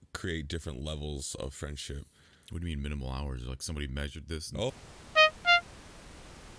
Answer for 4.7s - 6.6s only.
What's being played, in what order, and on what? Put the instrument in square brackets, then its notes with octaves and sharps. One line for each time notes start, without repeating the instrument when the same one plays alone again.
[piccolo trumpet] D#5
F5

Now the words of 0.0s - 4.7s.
create different levels of friendship. What do you mean minimal hours? Like somebody measured this and Oh.